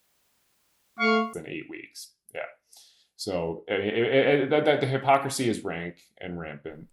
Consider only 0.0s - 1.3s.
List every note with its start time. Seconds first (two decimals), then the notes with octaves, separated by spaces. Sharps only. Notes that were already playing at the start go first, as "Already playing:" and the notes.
0.99 A3 F5 C#6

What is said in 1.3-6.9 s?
than eight weeks. So it, that, the hypocrisy is rank and rampant.